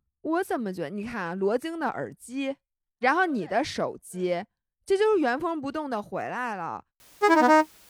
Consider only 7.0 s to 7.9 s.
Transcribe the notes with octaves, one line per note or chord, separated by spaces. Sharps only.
G#4
E4
D#4
B3
D#4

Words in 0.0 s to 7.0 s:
我怎么觉得？你看啊，罗京的耳机。然后你的手机，这就是原封不动的回来了。